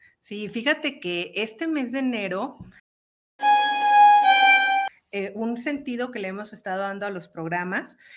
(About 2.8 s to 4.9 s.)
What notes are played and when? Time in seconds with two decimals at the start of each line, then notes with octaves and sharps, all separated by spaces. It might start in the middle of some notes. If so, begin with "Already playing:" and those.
3.41 G#5
3.83 G#5
4.25 G5